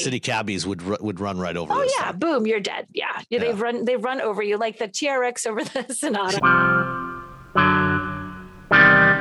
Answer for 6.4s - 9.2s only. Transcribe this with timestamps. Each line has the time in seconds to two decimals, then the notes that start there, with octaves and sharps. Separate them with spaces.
6.41 C2 C3 F3
7.55 F#2 D3 F#3
8.71 E2 C3 D#3 G3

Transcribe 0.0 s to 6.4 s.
City cabbies would would run right over. Oh yeah, thing. boom, you're dead. Yeah. yeah, they've run they've run over you like the TRX over the Sonata.